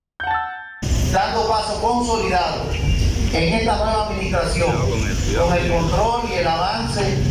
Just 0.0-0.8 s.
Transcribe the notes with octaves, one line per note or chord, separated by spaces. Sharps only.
F#5 A5 E6 G6 A6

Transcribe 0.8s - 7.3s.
dando paso consolidado en esta nueva administración, con el control y el avance